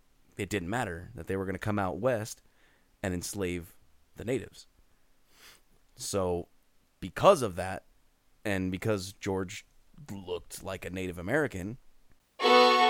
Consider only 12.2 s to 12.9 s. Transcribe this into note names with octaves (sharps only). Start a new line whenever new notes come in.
B3 F#4 A4 C#6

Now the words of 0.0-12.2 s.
it didn't matter that they were going to come out west and enslave the natives. So, because of that, and because George looked like a Native American,